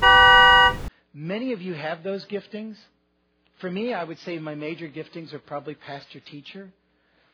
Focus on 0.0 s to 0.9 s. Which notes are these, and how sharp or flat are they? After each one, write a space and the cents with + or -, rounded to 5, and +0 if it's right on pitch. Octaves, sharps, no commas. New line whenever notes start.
G4 -15 B4 +25 B5 -45